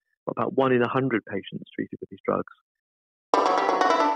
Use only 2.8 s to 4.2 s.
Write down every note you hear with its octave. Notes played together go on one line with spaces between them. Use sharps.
G3
F#3
G3
F#3
F#4
E4
D4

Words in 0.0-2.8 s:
About one in a hundred patients treated with these drugs